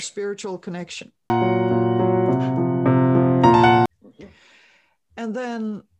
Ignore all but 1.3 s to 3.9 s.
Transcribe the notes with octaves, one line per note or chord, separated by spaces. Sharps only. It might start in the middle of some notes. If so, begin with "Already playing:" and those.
Already playing: A#2 F#5 A#5
F#3
A#2
F#3
C3
F3
C3
F3
A#2 A#5
A5
F#5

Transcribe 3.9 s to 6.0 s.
Mm-hmm. And then